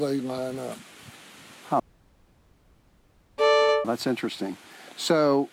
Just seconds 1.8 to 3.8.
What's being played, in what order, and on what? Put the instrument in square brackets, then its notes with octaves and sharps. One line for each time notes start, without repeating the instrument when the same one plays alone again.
[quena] A4 [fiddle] D5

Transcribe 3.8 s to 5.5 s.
that's interesting. So,